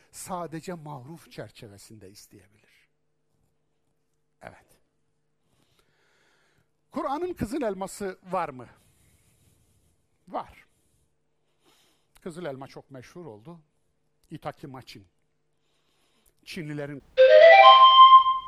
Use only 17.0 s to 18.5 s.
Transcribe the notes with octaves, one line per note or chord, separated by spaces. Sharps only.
C5
D#5
E5
G5
C6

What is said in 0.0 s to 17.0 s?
sadece maruf çerçevesinde isteyebilir. Evet. Kur'an'ın kızıl elması var mı? Var. Kızıl elma çok meşhur oldu. Itaki Maçin. Çinlilerin